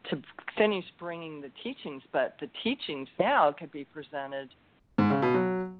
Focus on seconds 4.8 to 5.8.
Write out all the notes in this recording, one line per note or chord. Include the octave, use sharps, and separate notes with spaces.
G#2
C#3
B2
F#3